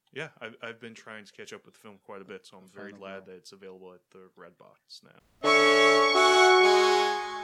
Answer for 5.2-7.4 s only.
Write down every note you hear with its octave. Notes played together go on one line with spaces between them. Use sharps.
D3 C#4 E5 C#6
F#4 E5 F#5 G#5
G#3 G#5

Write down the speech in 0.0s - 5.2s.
Yeah, I've, I've been trying to catch up with the film quite a bit, so I'm very glad that it's available at the Redbox now.